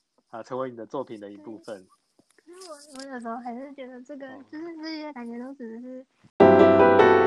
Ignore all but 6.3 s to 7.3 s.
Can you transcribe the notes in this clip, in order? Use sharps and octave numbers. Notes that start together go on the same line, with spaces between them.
G2 F#3 C4 E4 G4
E4 G4
G4 B4
F#4 A4